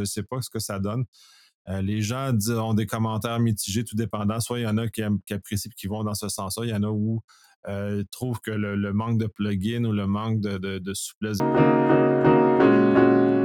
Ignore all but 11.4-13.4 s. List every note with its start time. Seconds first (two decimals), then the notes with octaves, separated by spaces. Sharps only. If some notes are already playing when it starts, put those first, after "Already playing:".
Already playing: C#3 A#3 D#4 F#4
11.55 C#3 A#3 D#4 F#4
11.89 C#3 A#3 D#4 F#4
12.24 C#3 A#3 D#4 F#4
12.60 A#2 G#3 C#4 F#4
12.95 A#2 G#3 C#4 F#4